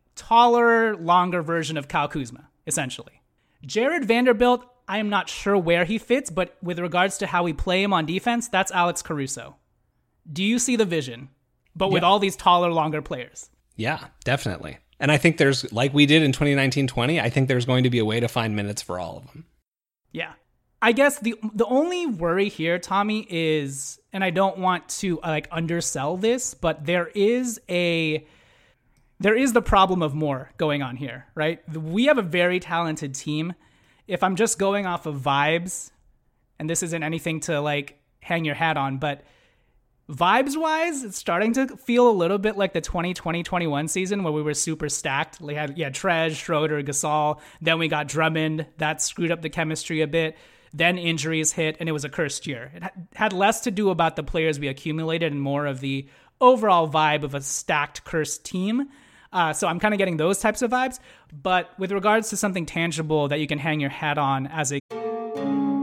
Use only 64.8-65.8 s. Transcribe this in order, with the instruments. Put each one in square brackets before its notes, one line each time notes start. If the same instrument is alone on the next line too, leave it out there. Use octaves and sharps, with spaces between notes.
[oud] A#3 G4 A4
[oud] D3 G#3 [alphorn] C#4